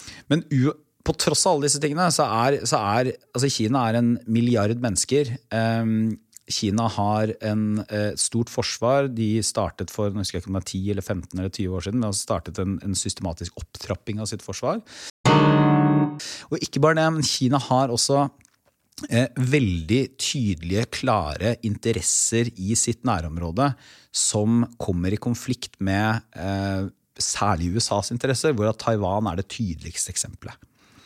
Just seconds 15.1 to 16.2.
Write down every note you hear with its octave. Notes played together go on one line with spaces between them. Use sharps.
D3 D#3 F#3 G#3